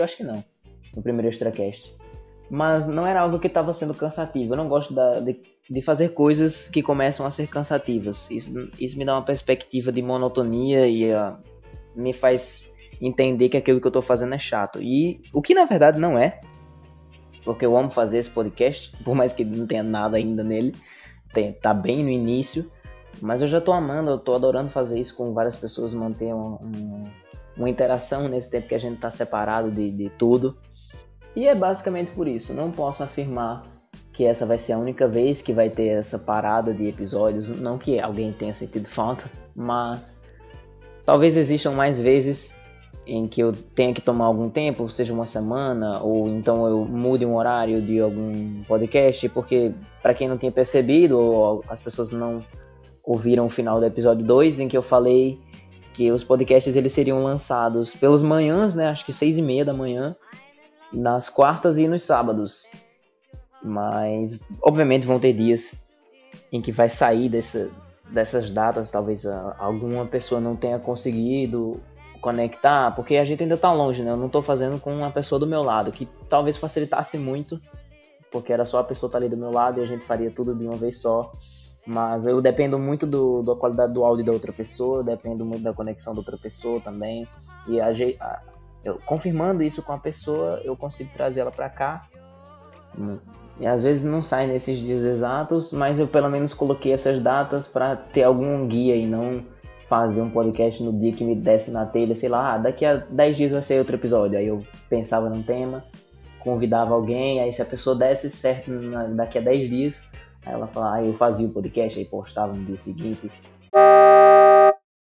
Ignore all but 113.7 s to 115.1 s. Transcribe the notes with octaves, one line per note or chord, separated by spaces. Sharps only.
G4 D#5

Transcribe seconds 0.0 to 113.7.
Acho que não. No primeiro Extracast. Mas não era algo que estava sendo cansativo. Eu não gosto da, de de fazer coisas que começam a ser cansativas. Isso, isso me dá uma perspectiva de monotonia e uh, me faz entender que aquilo que eu estou fazendo é chato. E o que na verdade não é, porque eu amo fazer esse podcast, por mais que não tenha nada ainda nele, tem, tá bem no início, mas eu já estou amando, eu estou adorando fazer isso com várias pessoas, manter um, um, uma interação nesse tempo que a gente está separado de, de tudo. E é basicamente por isso, não posso afirmar que essa vai ser a única vez que vai ter essa parada de episódios. Não que alguém tenha sentido falta, mas talvez existam mais vezes em que eu tenha que tomar algum tempo, seja uma semana, ou então eu mude um horário de algum podcast, porque para quem não tinha percebido, ou as pessoas não ouviram o final do episódio 2, em que eu falei que os podcasts eles seriam lançados pelas manhãs, né, acho que seis e meia da manhã, nas quartas e nos sábados. Mas, obviamente, vão ter dias em que vai sair dessa, dessas datas, talvez alguma pessoa não tenha conseguido conectar, porque a gente ainda tá longe, né? Eu não tô fazendo com uma pessoa do meu lado, que talvez facilitasse muito, porque era só a pessoa estar tá ali do meu lado e a gente faria tudo de uma vez só. Mas eu dependo muito do, da qualidade do áudio da outra pessoa, dependo muito da conexão da outra pessoa também. E a, a, eu, confirmando isso com a pessoa, eu consigo trazer ela para cá. E às vezes não sai nesses dias exatos, mas eu pelo menos coloquei essas datas para ter algum guia e não fazer um podcast no dia que me desse na telha, sei lá, ah, daqui a 10 dias vai ser outro episódio. Aí eu pensava num tema, convidava alguém, aí se a pessoa desse certo daqui a 10 dias, aí ela falava, aí eu fazia o podcast, aí postava no dia seguinte.